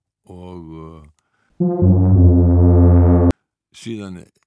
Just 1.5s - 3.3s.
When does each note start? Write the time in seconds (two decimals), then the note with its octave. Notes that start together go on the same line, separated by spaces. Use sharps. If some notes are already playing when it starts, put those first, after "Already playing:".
1.60 F3
1.82 F#2
2.15 F2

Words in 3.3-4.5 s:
síðan